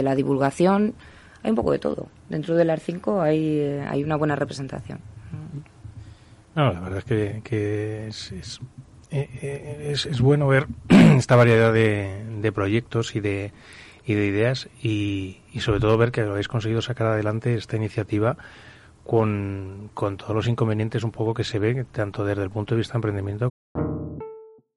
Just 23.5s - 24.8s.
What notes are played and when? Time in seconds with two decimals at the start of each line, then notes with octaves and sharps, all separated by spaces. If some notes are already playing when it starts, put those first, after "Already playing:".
23.75 E2 G2 A#2 D3 D#3
24.20 A4